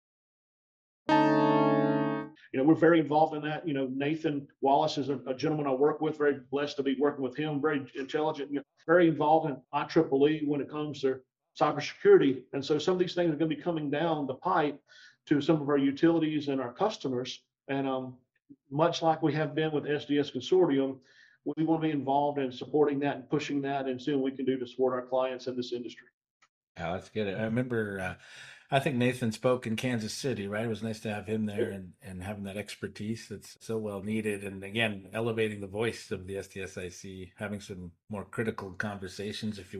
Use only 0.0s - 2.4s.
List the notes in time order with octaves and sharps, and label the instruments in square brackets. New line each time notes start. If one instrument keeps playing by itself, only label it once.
[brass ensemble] D3 A3 C#4 [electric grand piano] D#4 A5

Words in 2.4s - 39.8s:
You know, we're very involved in that. You know, Nathan Wallace is a, a gentleman I work with, very blessed to be working with him, very intelligent, you know, very involved in IEEE when it comes to cybersecurity. And so some of these things are going to be coming down the pipe to some of our utilities and our customers. And um, much like we have been with SDS Consortium, we want to be involved in supporting that and pushing that and seeing what we can do to support our clients in this industry. Yeah, that's good. I remember uh, I think Nathan spoke in Kansas City, right? It was nice to have him there and, and having that expertise that's so well needed. And again, elevating the voice of the SDSIC, having some more critical conversations, if you